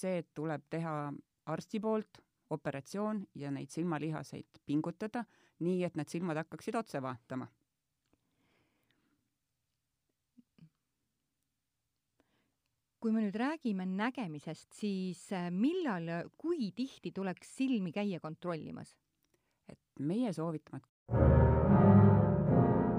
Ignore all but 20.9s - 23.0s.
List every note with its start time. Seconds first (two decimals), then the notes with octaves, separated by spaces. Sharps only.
21.10 A#1 D#2 C3 D#3 F#3
21.65 G#2 D3 F3 G3 G#3
22.13 D2
22.46 B1 F2 C3 G#3 A#3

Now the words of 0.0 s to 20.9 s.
see, et tuleb teha arsti poolt operatsioon ja neid silmalihaseid pingutada, nii et need silmad hakkaksid otse vaatama kui me nüüd räägime nägemisest, siis äh, millal, kui tihti tuleks silmi käia kontrollimas? et meie soovitame, et